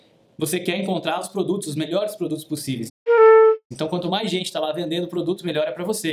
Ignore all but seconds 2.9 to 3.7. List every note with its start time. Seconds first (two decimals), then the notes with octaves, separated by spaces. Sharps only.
3.07 A#4
3.17 A4